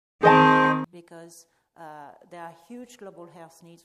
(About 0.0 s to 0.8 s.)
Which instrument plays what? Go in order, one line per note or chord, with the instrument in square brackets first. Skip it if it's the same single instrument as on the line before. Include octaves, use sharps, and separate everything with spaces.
[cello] D#3 C4 [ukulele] G#4 D#5 A5 [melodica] C5